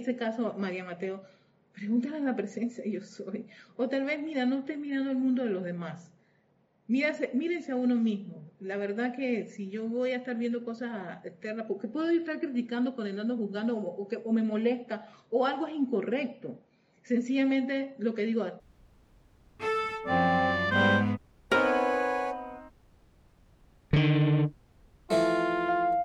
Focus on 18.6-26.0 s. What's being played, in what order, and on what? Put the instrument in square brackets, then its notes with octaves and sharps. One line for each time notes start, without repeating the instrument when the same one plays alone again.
[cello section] A4
[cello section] F#2 F3 [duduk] C4 [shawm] D5
[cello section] G#2 B3 [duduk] G3 [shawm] C5
[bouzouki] B3 [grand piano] C4 D#4 [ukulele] A#4 [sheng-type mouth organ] B4 C#5 G#5
[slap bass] D3 D#3
[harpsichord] E3 F3 A3 [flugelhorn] F4
[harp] F5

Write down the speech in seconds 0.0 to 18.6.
ese caso, María Mateo, pregúntale a la presencia yo soy. O tal vez, mira, no estés mirando el mundo de los demás. Mírase, mírense a uno mismo. La verdad que si yo voy a estar viendo cosas externas, porque puedo estar criticando, condenando, juzgando, o, que, o me molesta, o algo es incorrecto Sencillamente lo que digo,